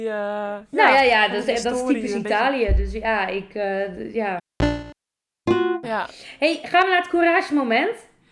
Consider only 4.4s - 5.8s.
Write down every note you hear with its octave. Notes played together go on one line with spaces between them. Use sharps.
A#1 D4
F4 F#4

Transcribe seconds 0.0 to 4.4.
Uh, nou ja, ja, ja dat, is, dat is typisch Italië. Dus ja, ik... Uh, ja.